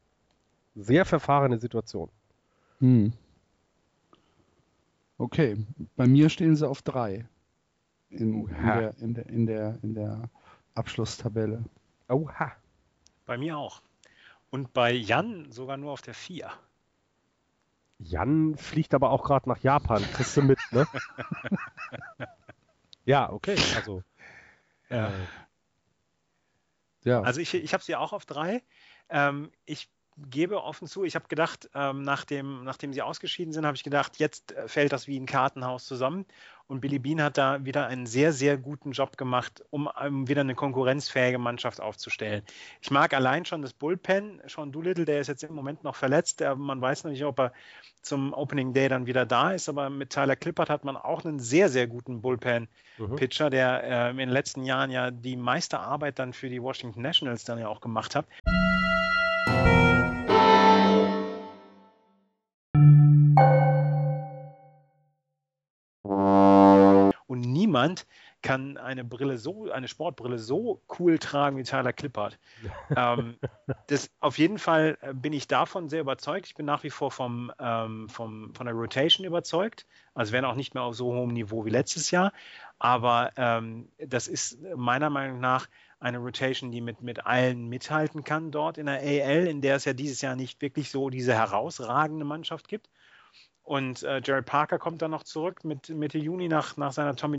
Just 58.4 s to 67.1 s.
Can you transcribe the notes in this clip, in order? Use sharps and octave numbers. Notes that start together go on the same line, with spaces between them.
F#3 E5 F6
F2 B2 A5
E3 A#4
G2 A3 C4 D#4 G4 A4 B5
D3
C5 C#5 G5
G2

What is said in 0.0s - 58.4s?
sehr verfahrene Situation. Hm. Okay, bei mir stehen sie auf drei in, in, der, in, der, in, der, in der Abschlusstabelle. Oha. Bei mir auch. Und bei Jan sogar nur auf der 4. Jan fliegt aber auch gerade nach Japan. Kriegst du mit, ne? ja, okay. Also. Äh, ja. Also ich, ich habe sie auch auf drei. Ähm, ich gebe offen zu, ich habe gedacht, ähm, nachdem, nachdem sie ausgeschieden sind, habe ich gedacht, jetzt äh, fällt das wie ein Kartenhaus zusammen. Und Billy Bean hat da wieder einen sehr, sehr guten Job gemacht, um, um wieder eine konkurrenzfähige Mannschaft aufzustellen. Ich mag allein schon das Bullpen. Sean Doolittle, der ist jetzt im Moment noch verletzt. Der, man weiß noch nicht, ob er zum Opening Day dann wieder da ist. Aber mit Tyler Clippert hat man auch einen sehr, sehr guten Bullpen-Pitcher, mhm. der äh, in den letzten Jahren ja die meiste Arbeit dann für die Washington Nationals dann ja auch gemacht hat.